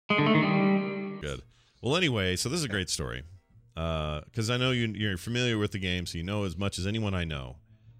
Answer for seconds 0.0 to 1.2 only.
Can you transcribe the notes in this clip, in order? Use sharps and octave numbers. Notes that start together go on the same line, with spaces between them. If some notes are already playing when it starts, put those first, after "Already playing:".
G#3
D3
A3
D#3
G3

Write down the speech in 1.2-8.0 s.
good. Well, anyway, so this is a great story because I know you, you're familiar with the game, so you know as much as anyone I know